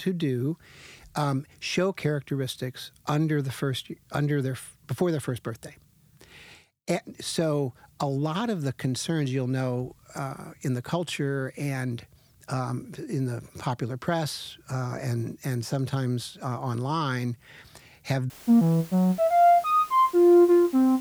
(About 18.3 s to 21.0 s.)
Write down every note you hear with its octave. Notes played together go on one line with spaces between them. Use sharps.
A#3
E3
F#3
E5
F5
D#6
C6
F4
F4
C4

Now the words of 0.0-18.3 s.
who do um, show characteristics under the first under their before their first birthday. And so a lot of the concerns you'll know uh, in the culture and um, in the popular press uh, and and sometimes uh, online have